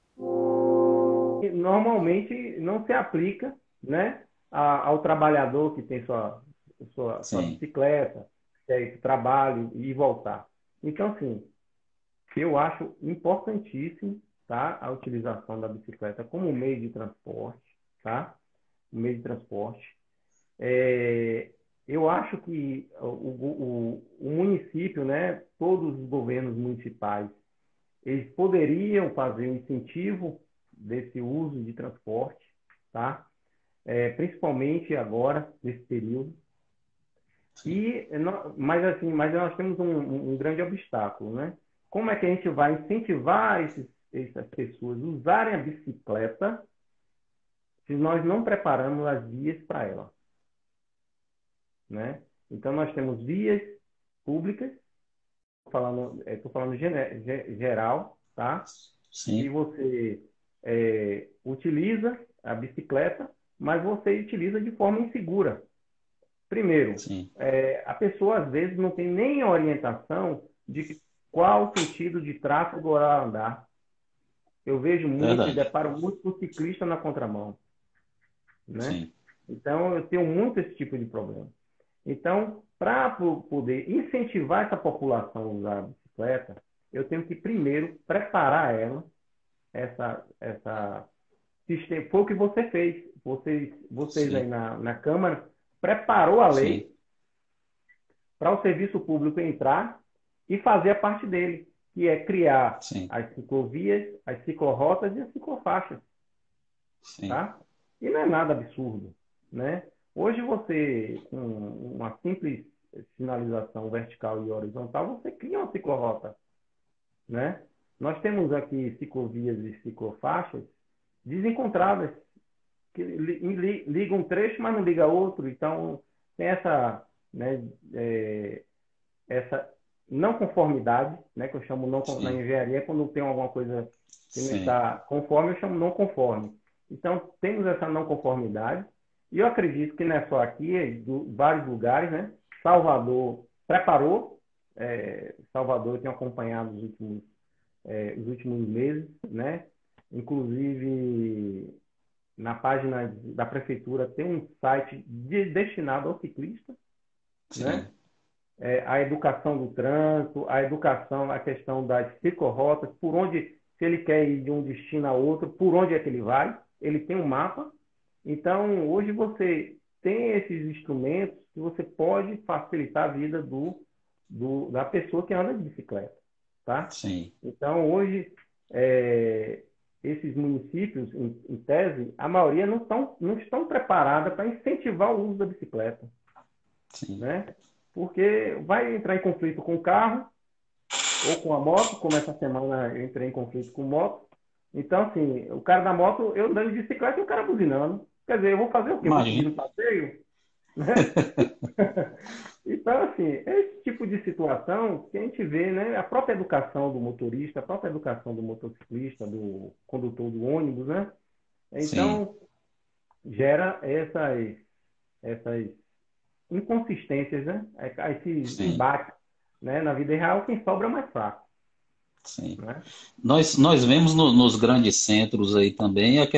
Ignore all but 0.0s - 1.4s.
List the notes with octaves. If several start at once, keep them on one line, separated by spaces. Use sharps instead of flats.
A#2 G3 C4 F4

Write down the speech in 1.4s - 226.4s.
normalmente não se aplica né, ao trabalhador que tem sua, sua, sua bicicleta, o trabalho e voltar. Então, assim, eu acho importantíssimo tá, a utilização da bicicleta como meio de transporte, tá? Um meio de transporte. É, eu acho que o, o, o município, né, todos os governos municipais, eles poderiam fazer um incentivo desse uso de transporte, tá? É, principalmente agora, nesse período. E, mas, assim, mas nós temos um, um, grande obstáculo, né? Como é que a gente vai incentivar esses, essas pessoas a usarem a bicicleta se nós não preparamos as vias para ela? Né? Então, nós temos vias públicas, estou falando, é, falando geral, tá? Sim. E você é, utiliza a bicicleta, mas você utiliza de forma insegura. Primeiro, é, a pessoa às vezes não tem nem orientação de qual sentido de tráfego oral andar. Eu vejo muito deparo muito com ciclista na contramão. Né? Sim. Então, eu tenho muito esse tipo de problema. Então, para poder incentivar essa população a usar a bicicleta, eu tenho que primeiro preparar ela, essa, essa foi o que você fez. Vocês, vocês aí na, na Câmara preparou a lei para o serviço público entrar e fazer a parte dele, que é criar Sim. as ciclovias, as ciclorotas e as ciclofaixas. Tá? E não é nada absurdo. Né? Hoje você, com uma simples sinalização vertical e horizontal, você cria uma ciclorota. Né? Nós temos aqui ciclovias e ciclofaixas desencontradas, que ligam um trecho, mas não liga outro. Então, tem essa, né, é, essa não conformidade, né, que eu chamo não Sim. na engenharia, quando tem alguma coisa que não está conforme, eu chamo não conforme. Então, temos essa não conformidade, e eu acredito que não é só aqui, é em vários lugares, né? Salvador preparou, é, Salvador eu tenho acompanhado os últimos, é, os últimos meses, né? Inclusive, na página da prefeitura tem um site de, destinado ao ciclista, Sim. né? É, a educação do trânsito, a educação, a questão das ciclorotas, por onde, se ele quer ir de um destino a outro, por onde é que ele vai, ele tem um mapa. Então, hoje você tem esses instrumentos que você pode facilitar a vida do, do da pessoa que anda de bicicleta, tá? Sim. Então, hoje, é, esses municípios, em, em, tese, a maioria não estão, não estão preparadas para incentivar o uso da bicicleta. Sim. Né? Porque vai entrar em conflito com o carro ou com a moto, como essa semana eu entrei em conflito com moto. Então, assim, o cara da moto, eu andando de bicicleta e o cara buzinando. Quer dizer, eu vou fazer o quê? Imagina. Vou no passeio? Né? Então, assim, é esse tipo de situação que a gente vê, né? A própria educação do motorista, a própria educação do motociclista, do condutor do ônibus, né? Então, Sim. gera essas, essas inconsistências, né? Esse embate né? na vida real, quem sobra é mais fraco. Sim. Né? Nós, nós vemos no, nos grandes centros aí também a,